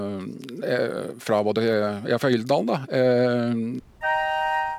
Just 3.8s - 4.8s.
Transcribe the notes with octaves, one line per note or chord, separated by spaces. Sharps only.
D#5 G5 A#5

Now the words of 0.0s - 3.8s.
eh, fra både ja, fra Gyldendal, da. Eh,